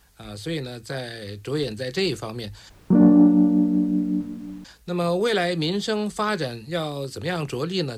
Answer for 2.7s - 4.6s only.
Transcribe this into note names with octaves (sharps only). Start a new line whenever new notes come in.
F#3 A#3 D4